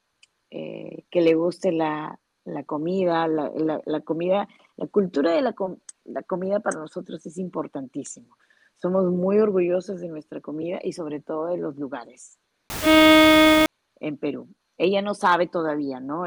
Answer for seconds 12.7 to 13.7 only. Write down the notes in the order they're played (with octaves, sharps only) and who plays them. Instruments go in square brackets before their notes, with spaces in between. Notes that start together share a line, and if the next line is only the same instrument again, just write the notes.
[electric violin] D#4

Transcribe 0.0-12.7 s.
eh, que le guste la, la comida, la, la, la, comida, la cultura de la, la comida para nosotros es importantísimo. Somos muy orgullosos de nuestra comida y sobre todo de los lugares